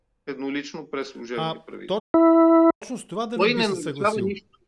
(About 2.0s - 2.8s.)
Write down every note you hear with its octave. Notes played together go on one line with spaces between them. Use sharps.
E4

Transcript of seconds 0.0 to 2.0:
еднолично през служебни правителства.